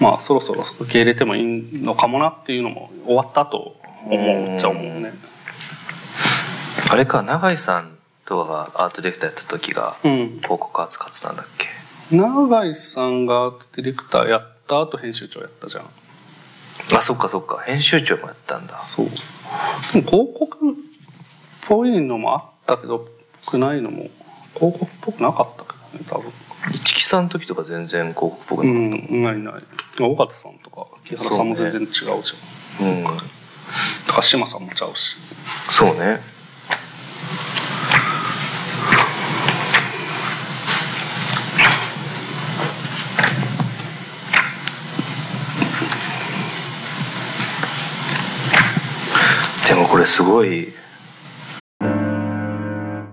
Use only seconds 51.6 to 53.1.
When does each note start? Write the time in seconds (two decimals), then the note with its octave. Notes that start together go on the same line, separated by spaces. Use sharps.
51.81 G#2 F3 A3 D4